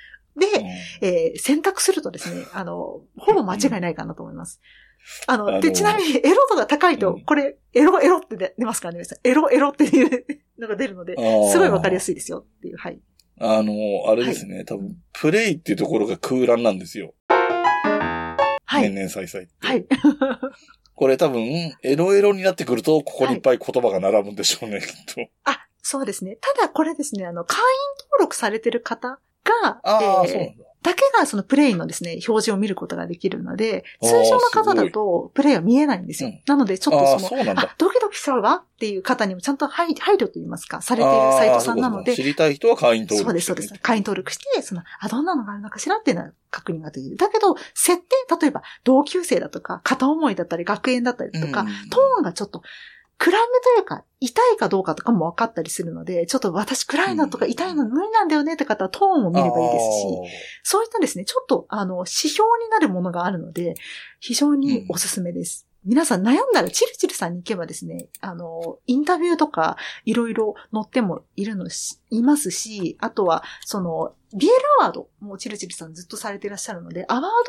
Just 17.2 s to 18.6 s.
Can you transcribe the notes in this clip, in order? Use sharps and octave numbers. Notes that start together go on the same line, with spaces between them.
F4 F#4 A4 A#4 C5
F4
G#5 B5
G#3 D4
E2
C#5 A5